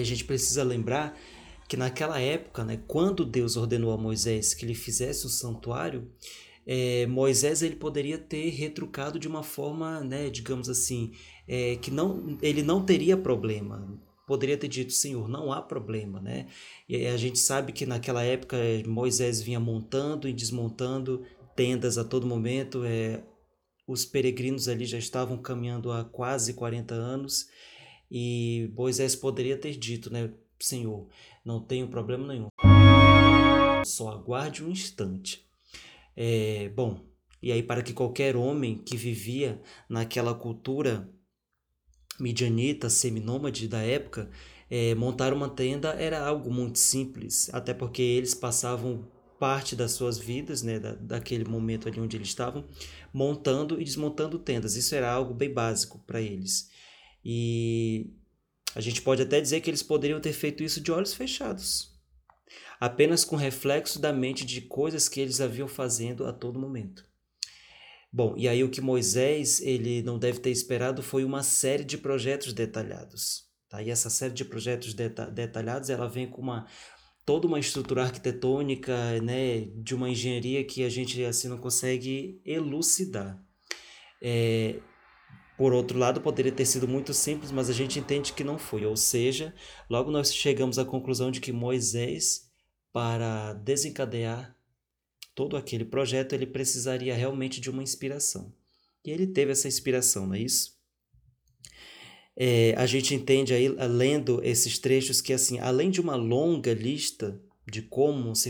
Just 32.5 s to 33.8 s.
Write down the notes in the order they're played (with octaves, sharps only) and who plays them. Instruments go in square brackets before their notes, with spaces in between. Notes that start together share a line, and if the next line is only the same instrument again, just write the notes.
[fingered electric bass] G1 C4 [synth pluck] G2 [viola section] C#4 D#4 [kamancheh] C#6